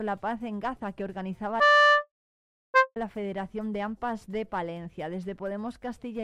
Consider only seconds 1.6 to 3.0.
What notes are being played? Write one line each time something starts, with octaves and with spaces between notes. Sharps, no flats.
D5
C5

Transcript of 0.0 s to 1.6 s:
la paz en Gaza que organizaba